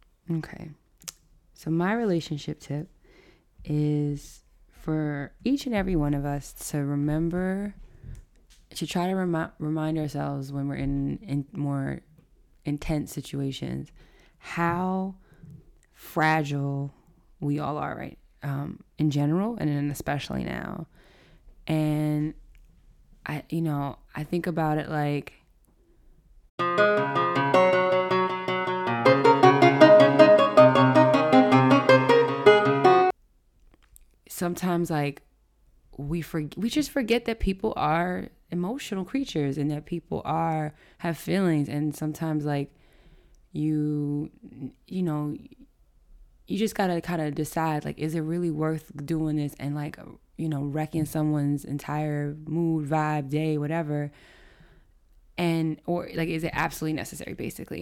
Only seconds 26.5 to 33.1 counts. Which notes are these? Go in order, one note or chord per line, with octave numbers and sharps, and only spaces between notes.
F3
G#3
C#3
F3
C#3
F#3 C#5
F#3
F#3
F#3
F#3
F#3
F#3
A#2
C#3 C5
C#3 A#4
C#3 F#4
C#3 F4
G#3 D#4
C#3 C#4
G#3 D#4
G#3 C#5
C3 D#5
C3 C#5
C3 D#4
D#3 C#4
G#3 C4
C3 C4
D#3 C#4
C3 C5
C#3 A#4
C#3
G#3 G#4
C#3
F3 F#4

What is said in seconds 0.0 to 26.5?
Okay. So my relationship tip is for each and every one of us to remember to try to remi- remind ourselves when we're in in more intense situations how fragile we all are right um, in general and then especially now and i you know i think about it like